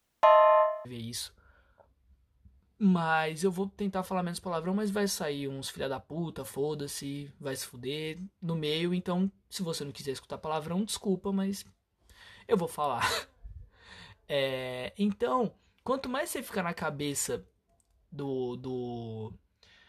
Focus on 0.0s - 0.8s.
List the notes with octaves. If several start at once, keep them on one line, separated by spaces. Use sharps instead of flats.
D#5 E5 A5 C6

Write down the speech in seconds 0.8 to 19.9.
ver isso. Mas eu vou tentar falar menos palavrão, mas vai sair uns filha da puta, foda-se, vai se fuder no meio. Então, se você não quiser escutar palavrão, desculpa, mas eu vou falar. É, então, quanto mais você ficar na cabeça do, do